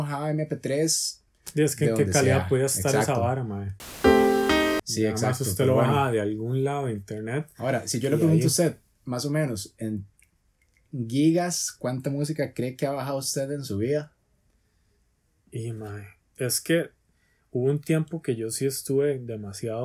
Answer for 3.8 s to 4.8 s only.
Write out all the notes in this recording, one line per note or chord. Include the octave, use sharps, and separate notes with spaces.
A3 C4 G4
D#4